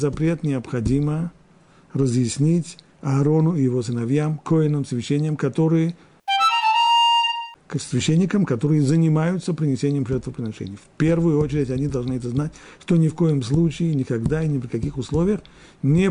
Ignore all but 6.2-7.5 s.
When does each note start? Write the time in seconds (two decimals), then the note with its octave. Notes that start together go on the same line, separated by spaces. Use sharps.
6.28 G5
6.39 E6
6.51 A#5
6.62 A5
6.74 A#5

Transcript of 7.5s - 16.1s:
священникам, которые занимаются принесением жертвоприношений. В первую очередь они должны это знать, что ни в коем случае, никогда и ни при каких условиях не